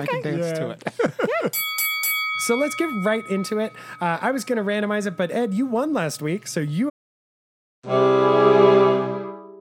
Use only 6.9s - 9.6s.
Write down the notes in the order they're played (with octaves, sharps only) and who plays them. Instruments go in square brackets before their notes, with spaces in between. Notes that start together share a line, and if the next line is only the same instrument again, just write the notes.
[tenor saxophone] C3 [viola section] G3 E4 G#4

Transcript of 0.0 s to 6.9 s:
I can Okay. dance to Yeah. it. So let's get right into it. Uh, I was going to randomize it, but Ed, you won last week, so you